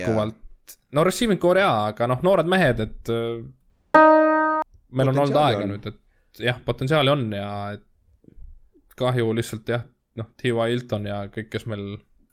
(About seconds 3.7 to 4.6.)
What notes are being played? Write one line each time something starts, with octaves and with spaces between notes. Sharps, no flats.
D#4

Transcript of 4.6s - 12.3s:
meil on olnud aega on. nüüd, et jah, potentsiaali on ja et kahju lihtsalt jah, noh, T.Y. Hilton ja kõik, kes meil